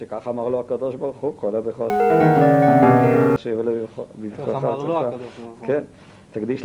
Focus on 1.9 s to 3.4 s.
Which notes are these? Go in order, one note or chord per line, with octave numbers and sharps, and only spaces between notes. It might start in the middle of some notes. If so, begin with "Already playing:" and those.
Already playing: G#3 F#5
A#4
E3
D#3 F#5
C#3
D5
F#5
C3
B2 G4
A#4
C#3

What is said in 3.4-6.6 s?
שיהיה לבכורך. כך אמר לו הקדוש ברוך הוא. כן, תקדיש